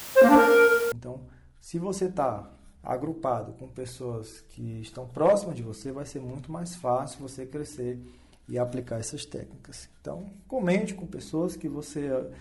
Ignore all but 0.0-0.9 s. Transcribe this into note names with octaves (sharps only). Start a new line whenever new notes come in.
C5
A#3
D4
A#4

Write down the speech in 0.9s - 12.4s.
Então, se você está agrupado com pessoas que estão próximas de você, vai ser muito mais fácil você crescer e aplicar essas técnicas. Então, comente com pessoas que você